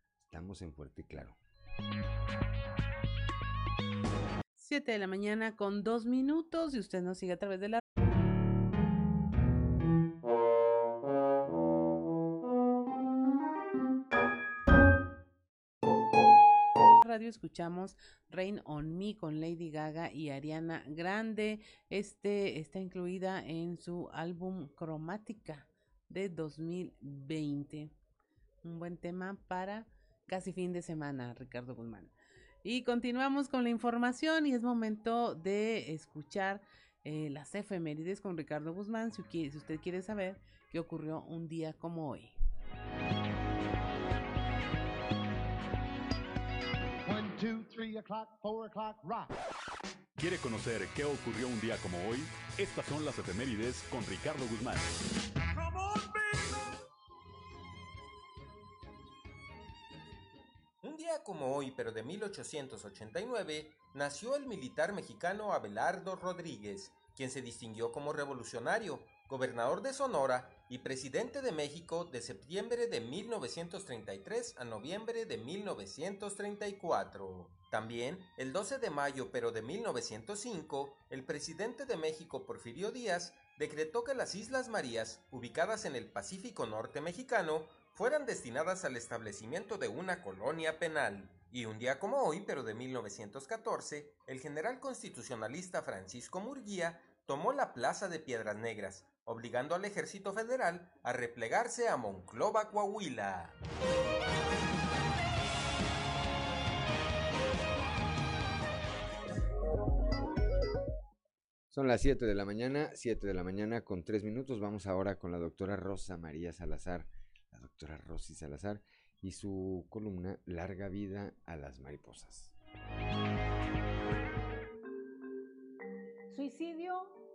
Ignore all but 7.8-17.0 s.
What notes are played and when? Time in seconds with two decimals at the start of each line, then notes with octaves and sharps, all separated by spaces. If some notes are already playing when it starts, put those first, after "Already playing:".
7.97 A1 F#2 A#2 F3
8.11 D1 D2 A2 F#3
8.73 D#2 F3 G#3
9.32 A1 D2 B2
9.80 E3
10.25 A#2
11.03 C#3
11.46 E2
12.01 E3
12.43 B3
12.87 C4
13.00 C4
13.25 C#4
13.40 D#4
13.55 G4
13.74 C4
14.11 D#6 G#6 D7
14.67 F2 C#4 D#6 G6
15.83 A5
16.13 G#5
16.76 A#5